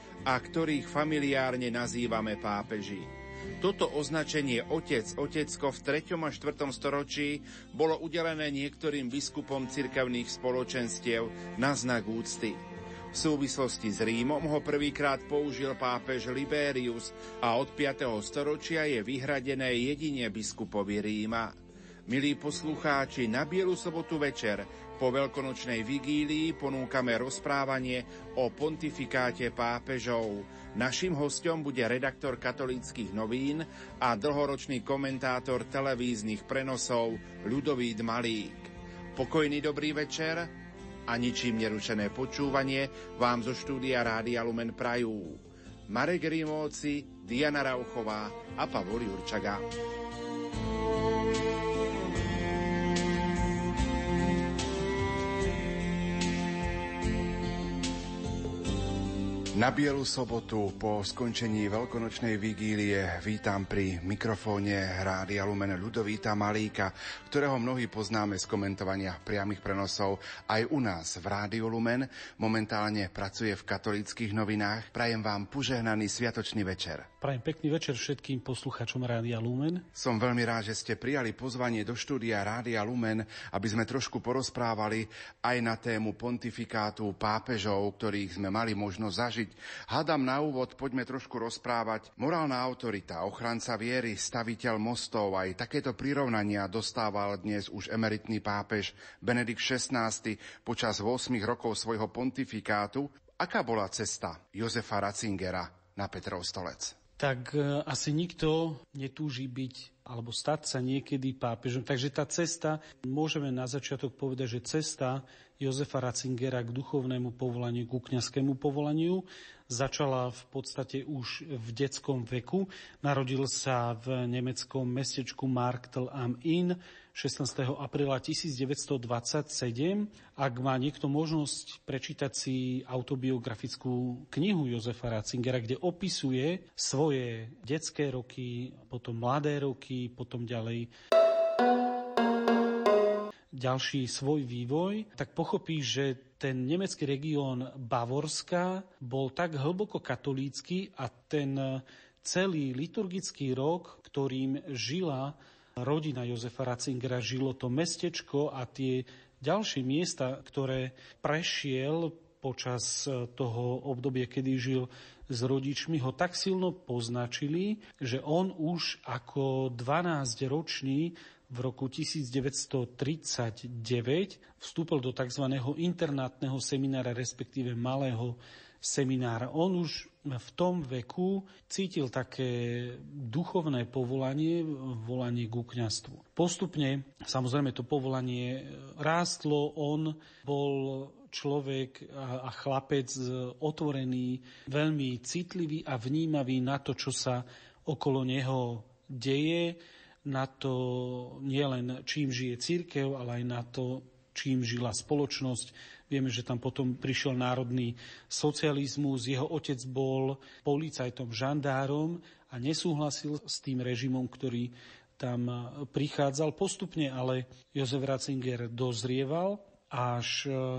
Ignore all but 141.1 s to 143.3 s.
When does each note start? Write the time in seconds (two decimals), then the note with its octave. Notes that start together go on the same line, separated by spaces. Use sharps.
141.12 E5
141.59 B3
142.17 A#3
142.48 A#3
142.86 G#3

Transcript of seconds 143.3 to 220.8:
ďalší svoj vývoj, tak pochopí, že ten nemecký región Bavorska bol tak hlboko katolícky a ten celý liturgický rok, ktorým žila rodina Jozefa Ratzingera, žilo to mestečko a tie ďalšie miesta, ktoré prešiel počas toho obdobia, kedy žil s rodičmi, ho tak silno poznačili, že on už ako 12-ročný v roku 1939 vstúpil do tzv. internátneho seminára, respektíve malého seminára. On už v tom veku cítil také duchovné povolanie, volanie ku kňastvu. Postupne, samozrejme, to povolanie rástlo, on bol človek a chlapec otvorený, veľmi citlivý a vnímavý na to, čo sa okolo neho deje na to nielen čím žije církev, ale aj na to, čím žila spoločnosť. Vieme, že tam potom prišiel národný socializmus. Jeho otec bol policajtom, žandárom a nesúhlasil s tým režimom, ktorý tam prichádzal postupne, ale Jozef Ratzinger dozrieval až